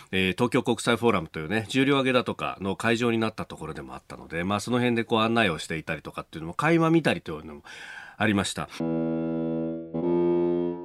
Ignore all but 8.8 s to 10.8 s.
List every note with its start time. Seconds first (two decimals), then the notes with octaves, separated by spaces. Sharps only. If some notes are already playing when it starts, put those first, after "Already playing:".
Already playing: E2
9.94 E2
10.02 F2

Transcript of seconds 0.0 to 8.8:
えー、東京国際フォーラムというね、重量挙げだとかの会場になったところでもあったので、まあその辺でこう案内をしていたりとかっていうのも垣間見たりというのもありました。